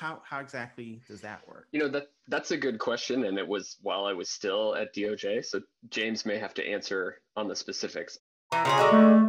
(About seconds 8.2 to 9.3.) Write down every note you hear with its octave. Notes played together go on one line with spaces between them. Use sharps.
E3 A#5
C#3 F4 G#4
D3 G#3 F#4
A3